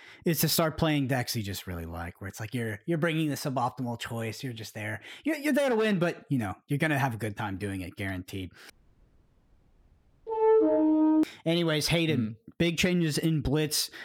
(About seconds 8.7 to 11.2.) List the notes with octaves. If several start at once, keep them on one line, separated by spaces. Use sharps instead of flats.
A4
D#4